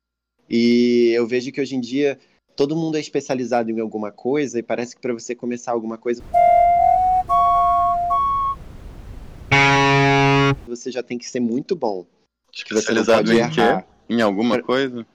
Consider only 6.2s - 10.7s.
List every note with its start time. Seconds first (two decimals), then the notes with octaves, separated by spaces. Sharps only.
6.34 E5 F5
6.77 F#5
7.29 F5 C#6
8.10 C#6
9.52 C#3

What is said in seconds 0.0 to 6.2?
E eu vejo que hoje em dia todo mundo é especializado em alguma coisa e parece que para você começar alguma coisa